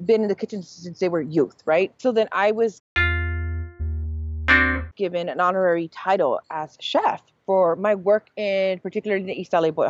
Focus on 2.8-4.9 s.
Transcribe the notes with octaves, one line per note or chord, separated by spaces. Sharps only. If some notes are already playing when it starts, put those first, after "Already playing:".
E2 F4
D#2
C4 D4 F#4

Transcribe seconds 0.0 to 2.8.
been in the kitchen since they were youth, right? So then I was